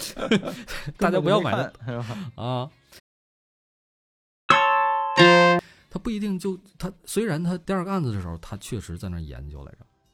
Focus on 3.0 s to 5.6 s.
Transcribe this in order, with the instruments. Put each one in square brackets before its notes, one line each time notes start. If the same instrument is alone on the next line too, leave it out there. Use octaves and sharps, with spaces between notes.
[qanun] C#5 [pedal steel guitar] A5 C6 E6
[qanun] F3 A#5 [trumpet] C5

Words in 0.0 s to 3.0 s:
大家不要买？啊，